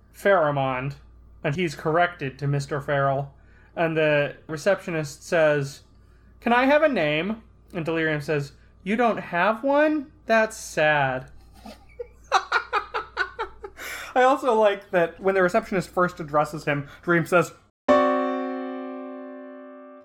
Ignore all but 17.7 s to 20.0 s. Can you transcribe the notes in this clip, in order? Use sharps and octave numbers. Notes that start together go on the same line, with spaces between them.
C4 F#4 D5 C#6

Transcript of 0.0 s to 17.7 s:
Pharamond, and he's corrected to Mr. Feral. And the receptionist says, Can I have a name? And Delirium says, You don't have one? That's sad. I also like that when the receptionist first addresses him, Dream says,